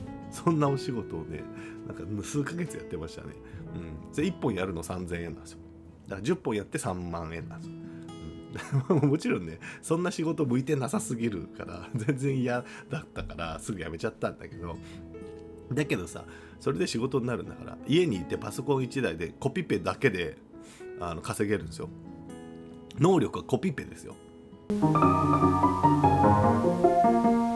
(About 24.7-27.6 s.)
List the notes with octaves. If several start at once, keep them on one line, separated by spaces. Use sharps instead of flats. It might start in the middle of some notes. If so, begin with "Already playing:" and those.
Already playing: G#3
D#3
D6
F#2 D#6
D3
D6
F#2
F#2 B5
D3 A#5
F#1 G#5
G#2
A#3
F3
F4
A#3
A#3